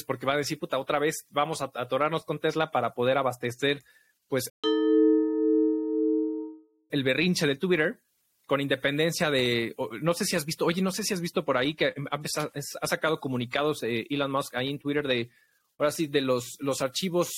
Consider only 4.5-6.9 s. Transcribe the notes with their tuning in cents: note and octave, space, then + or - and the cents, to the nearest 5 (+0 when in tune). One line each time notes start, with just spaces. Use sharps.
D#4 +20 A4 +0 A#5 +0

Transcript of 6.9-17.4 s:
el berrinche de Twitter con independencia de, no sé si has visto, oye, no sé si has visto por ahí que ha, sacado comunicados eh, Elon Musk ahí en Twitter de, ahora sí, de los, los archivos